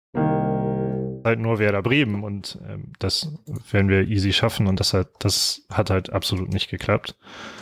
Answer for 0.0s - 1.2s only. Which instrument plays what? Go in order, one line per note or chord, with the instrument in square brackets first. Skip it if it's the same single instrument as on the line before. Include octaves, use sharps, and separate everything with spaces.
[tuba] C2 [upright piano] D#3 A#3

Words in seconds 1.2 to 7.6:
halt nur Werder Bremen und ähm, das werden wir easy schaffen und das hat, das hat halt absolut nicht geklappt.